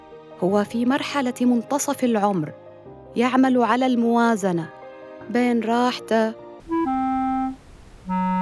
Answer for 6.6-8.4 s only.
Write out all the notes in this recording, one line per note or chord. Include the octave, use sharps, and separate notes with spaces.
E4
C4
F#3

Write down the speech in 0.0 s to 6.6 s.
هو في مرحلة منتصف العمر يعمل على الموازنة بين راحته